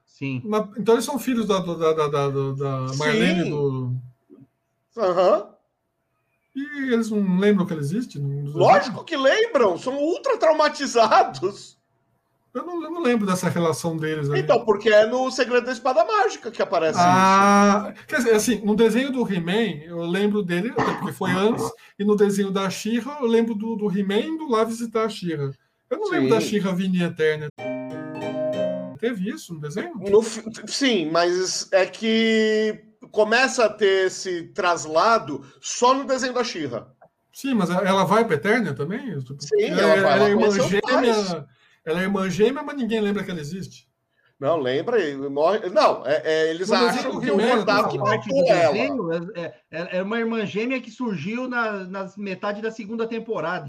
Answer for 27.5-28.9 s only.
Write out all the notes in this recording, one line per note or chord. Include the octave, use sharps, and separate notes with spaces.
C3 D#5 G5
D#3
A5
C3 D#5 G5
F#3 C5 D#5